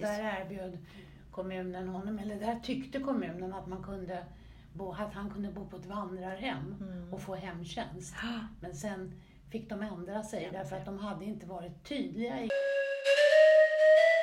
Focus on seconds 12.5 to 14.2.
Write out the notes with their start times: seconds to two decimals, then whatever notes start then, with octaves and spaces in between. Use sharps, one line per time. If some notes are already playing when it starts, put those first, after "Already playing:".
Already playing: C#5
13.04 C#5
13.16 D5
13.29 D#5
13.78 D#5
13.96 E5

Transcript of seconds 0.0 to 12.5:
där erbjöd kommunen honom, eller där tyckte kommunen att man kunde bo, att han kunde bo på ett vandrarhem Mm. och få hemtjänst. Men sen fick de ändra sig Ändra därför att de hade inte varit tydliga i